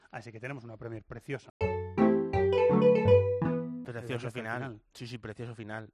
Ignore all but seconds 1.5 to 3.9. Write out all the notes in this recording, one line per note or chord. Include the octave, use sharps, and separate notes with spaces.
F#2 A4
E3 A3 C4 E4 G4
F#2 G4
B4
A4
D3 F#3 A3
B4
A4
G2 B4
E3 B3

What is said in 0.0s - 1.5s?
Así que tenemos una Premier preciosa.